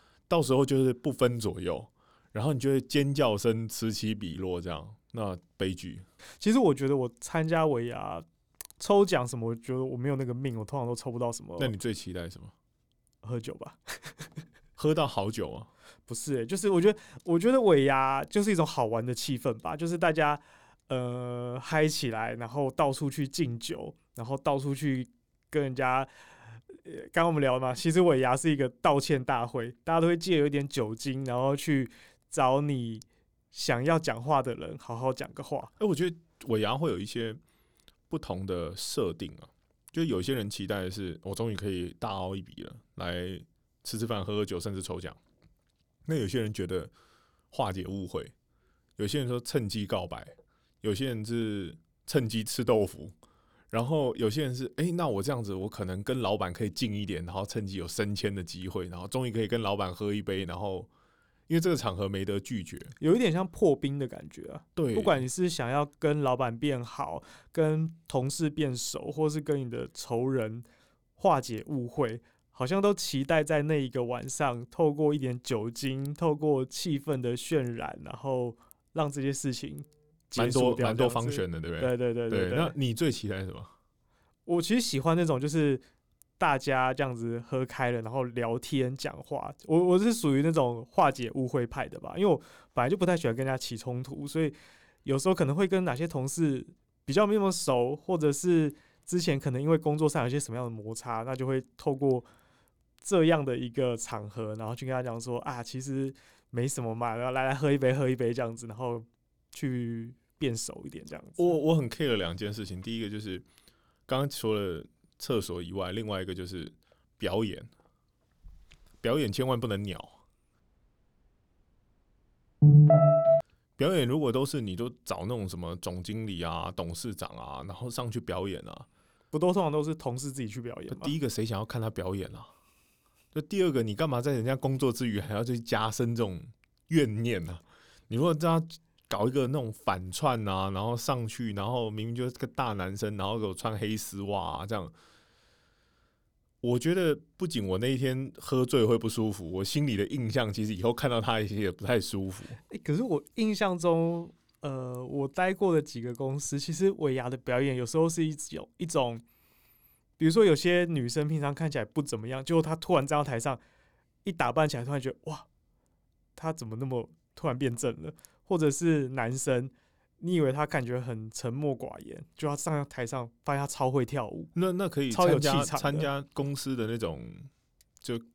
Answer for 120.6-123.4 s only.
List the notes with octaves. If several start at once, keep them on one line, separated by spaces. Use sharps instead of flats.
D3
E5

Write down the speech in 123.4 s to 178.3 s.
表演如果都是你都找那种什么总经理啊、董事长啊，然后上去表演啊，不都通常都是同事自己去表演吗？第一个谁想要看他表演啊？就第二个，你干嘛在人家工作之余还要去加深这种怨念呢？你如果这样搞一个那种反串啊，然后上去，然后明明就是个大男生，然后给我穿黑丝袜啊这样。我觉得不仅我那一天喝醉会不舒服，我心里的印象其实以后看到他一些也不太舒服。哎，可是我印象中，呃，我待过的几个公司，其实尾牙的表演有时候是一种一种，比如说有些女生平常看起来不怎么样，就她突然站到台上一打扮起来，突然觉得哇，她怎么那么突然变正了？或者是男生。你以为他感觉很沉默寡言，就要上台上发现他超会跳舞。那那可以超有气场，参加公司的那种，就